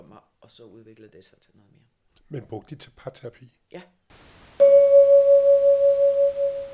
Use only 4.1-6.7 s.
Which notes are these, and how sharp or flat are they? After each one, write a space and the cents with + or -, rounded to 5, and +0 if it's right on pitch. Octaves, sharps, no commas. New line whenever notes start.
C#5 +15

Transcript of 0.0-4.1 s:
mig, og så udviklede det sig til noget mere. Men brugte de til parterapi? Ja,